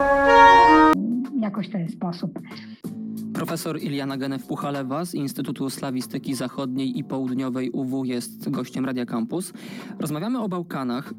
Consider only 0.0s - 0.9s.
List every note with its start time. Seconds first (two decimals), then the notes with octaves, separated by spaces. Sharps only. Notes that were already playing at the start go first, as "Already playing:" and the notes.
Already playing: C#4
0.27 A#4
0.48 F#4
0.56 F4
0.65 D#4